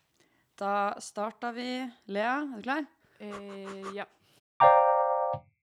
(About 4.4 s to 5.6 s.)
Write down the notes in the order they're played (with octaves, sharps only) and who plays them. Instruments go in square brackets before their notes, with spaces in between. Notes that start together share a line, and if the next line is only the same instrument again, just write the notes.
[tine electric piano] C5 D5 F5 G5 A#5 D6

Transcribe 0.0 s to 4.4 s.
Da starter vi. Lea, er du klar? Eh, ja.